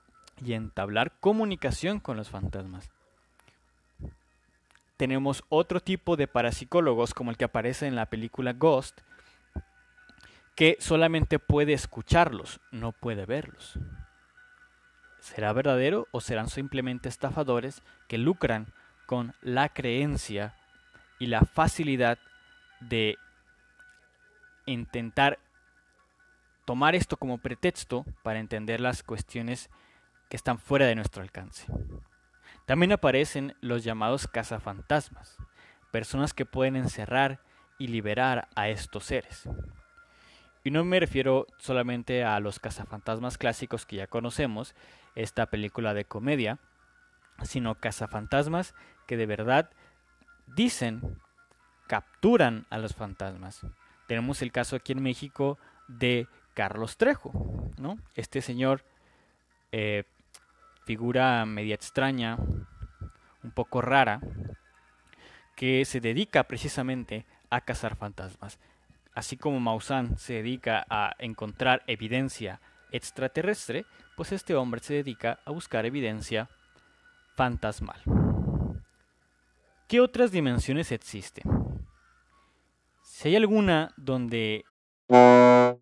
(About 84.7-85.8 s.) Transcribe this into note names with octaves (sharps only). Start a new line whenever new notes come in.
B2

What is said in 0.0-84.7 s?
y entablar comunicación con los fantasmas tenemos otro tipo de parapsicólogos como el que aparece en la película Ghost, que solamente puede escucharlos, no puede verlos. ¿Será verdadero o serán simplemente estafadores que lucran con la creencia y la facilidad de intentar tomar esto como pretexto para entender las cuestiones que están fuera de nuestro alcance? También aparecen los llamados cazafantasmas, personas que pueden encerrar y liberar a estos seres. Y no me refiero solamente a los cazafantasmas clásicos que ya conocemos, esta película de comedia, sino cazafantasmas que de verdad dicen, capturan a los fantasmas. Tenemos el caso aquí en México de Carlos Trejo, ¿no? Este señor eh, figura media extraña, un poco rara, que se dedica precisamente a cazar fantasmas. Así como Maussan se dedica a encontrar evidencia extraterrestre, pues este hombre se dedica a buscar evidencia fantasmal. ¿Qué otras dimensiones existen? Si hay alguna donde